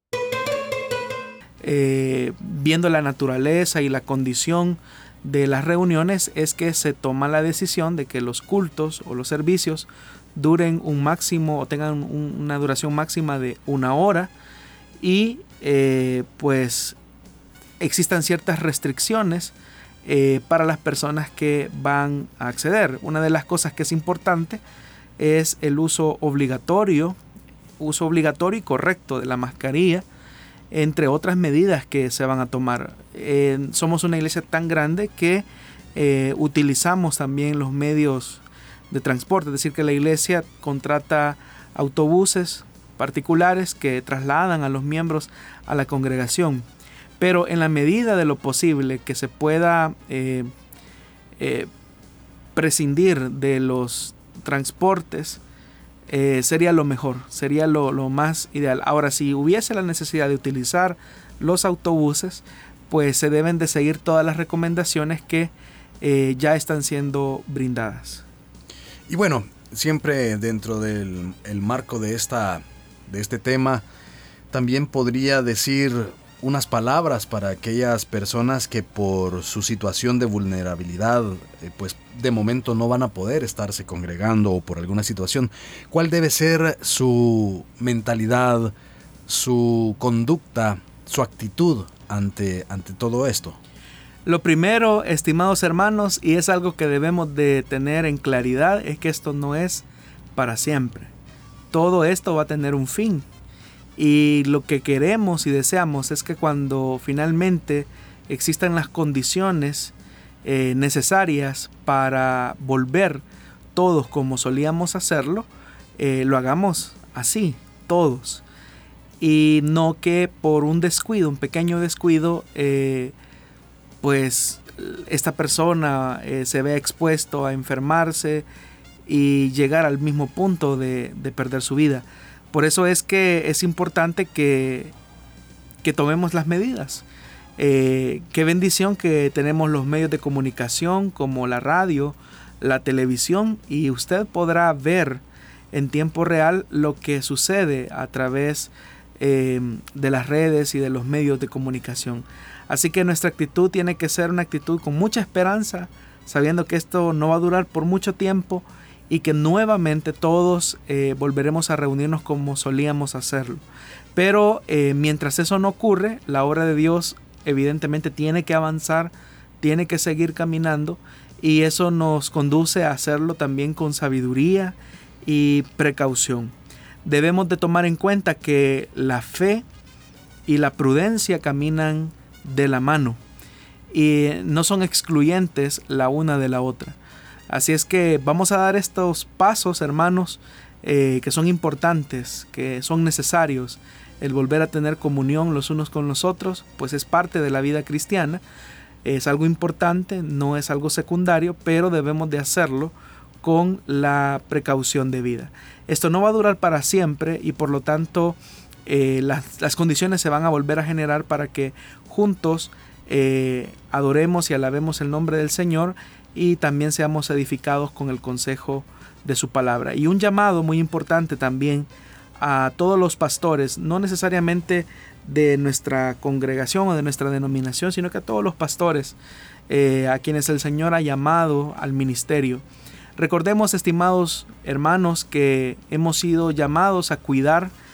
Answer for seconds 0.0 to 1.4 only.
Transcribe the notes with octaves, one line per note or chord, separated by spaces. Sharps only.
B4
C5
D5
C#5
C5
B4
C5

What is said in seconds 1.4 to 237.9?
viendo la naturaleza y la condición de las reuniones, es que se toma la decisión de que los cultos o los servicios duren un máximo o tengan una duración máxima de una hora y eh, pues existan ciertas restricciones eh, para las personas que van a acceder. Una de las cosas que es importante es el uso obligatorio, uso obligatorio y correcto de la mascarilla, entre otras medidas que se van a tomar. somos una iglesia tan grande que eh, utilizamos también los medios de transporte, es decir, que la iglesia contrata autobuses particulares que trasladan a los miembros a la congregación. Pero en la medida de lo posible que se pueda eh, eh, prescindir de los transportes eh, sería lo mejor, sería lo, más ideal. Ahora, si hubiese la necesidad de utilizar los autobuses, pues se deben de seguir todas las recomendaciones que eh, ya están siendo brindadas. Y bueno, siempre dentro del marco de, esta, de este tema, también podría decir unas palabras para aquellas personas que por su situación de vulnerabilidad, eh, pues de momento no van a poder estarse congregando o por alguna situación. ¿Cuál debe ser su mentalidad, su conducta, su actitud ante, ante todo esto? Lo primero, estimados hermanos, y es algo que debemos de tener en claridad, es que esto no es para siempre. Todo esto va a tener un fin. Y lo que queremos y deseamos es que cuando finalmente existan las condiciones eh, necesarias para volver todos como solíamos hacerlo, eh, lo hagamos así, todos. Y no que por un descuido, un pequeño descuido, eh, pues esta persona se ve expuesto a enfermarse y llegar al mismo punto de, perder su vida. Por eso es que es importante que, que tomemos las medidas. Eh, qué bendición que tenemos los medios de comunicación como la radio, la televisión y usted podrá ver en tiempo real lo que sucede a través eh, de las redes y de los medios de comunicación. Así que nuestra actitud tiene que ser una actitud con mucha esperanza, sabiendo que esto no va a durar por mucho tiempo y que nuevamente todos eh, volveremos a reunirnos como solíamos hacerlo. Pero mientras eso no ocurre, la obra de Dios evidentemente tiene que avanzar, tiene que seguir caminando y eso nos conduce a hacerlo también con sabiduría y precaución. Debemos de tomar en cuenta que la fe y la prudencia caminan de la mano y no son excluyentes la una de la otra. Así es que vamos a dar estos pasos, hermanos, eh, que son importantes, que son necesarios. El volver a tener comunión los unos con los otros, pues es parte de la vida cristiana. Es algo importante, no es algo secundario, pero debemos de hacerlo con la precaución de vida. Esto no va a durar para siempre y por lo tanto eh, las, condiciones se van a volver a generar para que juntos eh, adoremos y alabemos el nombre del Señor y también seamos edificados con el consejo de su palabra. Y un llamado muy importante también a todos los pastores, no necesariamente de nuestra congregación o de nuestra denominación, sino que a todos los pastores eh, a quienes el Señor ha llamado al ministerio. Recordemos, estimados hermanos, que hemos sido llamados a cuidar